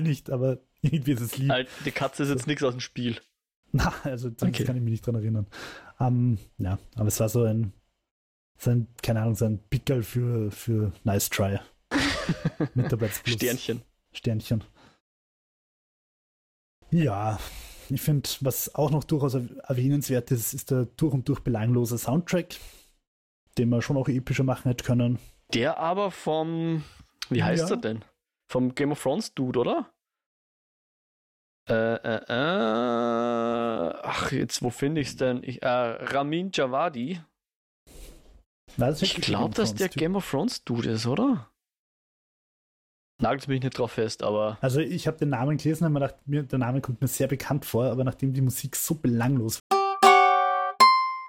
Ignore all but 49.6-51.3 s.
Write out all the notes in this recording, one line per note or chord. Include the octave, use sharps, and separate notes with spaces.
G4
G4 C#5 F#5 C#6
C6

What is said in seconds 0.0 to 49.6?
nicht, aber irgendwie ist es lieb. Halt, die Katze ist jetzt nichts aus dem Spiel. Na, also zumindest Okay. kann ich mich nicht dran erinnern. Ähm, ja, aber es war so ein, so ein keine Ahnung, so ein Pickel für, für Nice Try. Mitarbeitsplus. Sternchen. Sternchen. Ja, ich finde, was auch noch durchaus erwähnenswert ist, ist der durch und durch belanglose Soundtrack, den man schon auch epischer machen hätte können. Der aber vom, wie heißt Ja. er denn? Vom Game of Thrones Dude, oder? Äh, äh, äh, ach, jetzt, wo finde ich's denn? Ich, äh, Ramin Javadi. Das Ich glaube, dass der Typ? Game of Thrones Dude ist, oder? Nagelt mich nicht drauf fest, aber Also ich habe den Namen gelesen und mir gedacht, mir, der Name kommt mir sehr bekannt vor, aber nachdem die Musik so belanglos